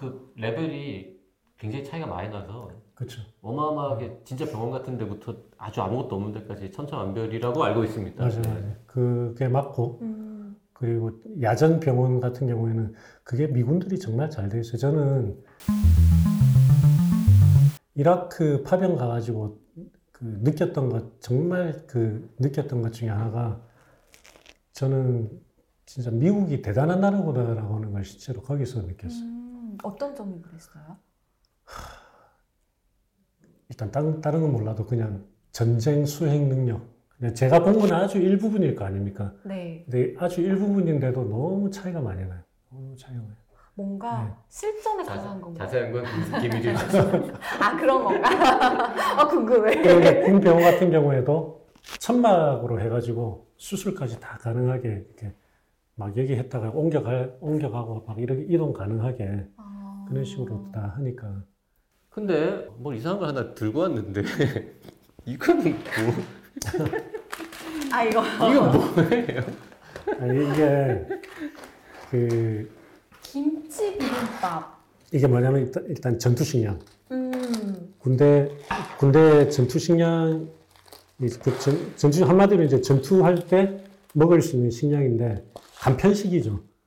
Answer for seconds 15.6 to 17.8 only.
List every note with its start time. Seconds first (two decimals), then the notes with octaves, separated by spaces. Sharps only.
15.69 G#3
15.83 E2
15.97 E2
16.12 E3
16.26 G#3
16.41 C3
16.55 C3
16.69 D3
16.83 D3
16.99 F3
17.12 A3
17.27 G2
17.42 D3
17.55 C#3